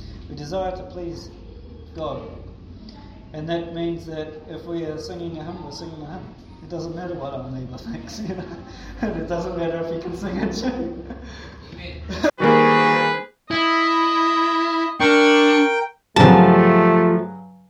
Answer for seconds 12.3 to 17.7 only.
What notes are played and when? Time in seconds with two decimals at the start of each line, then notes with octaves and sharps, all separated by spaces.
12.40 D#3 G3 A#3 F#4 G#4 B4 C5
13.51 E4 D#5
15.00 D4 A#4 G5 C#6
16.16 G2 C#3 F3 F#3 A3 G4 A5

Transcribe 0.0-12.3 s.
We desire to please God. And that means that if we are singing a hymn, we're singing a hymn. It doesn't matter what our neighbour thinks, you know. And it doesn't matter if he can sing a tune. Amen.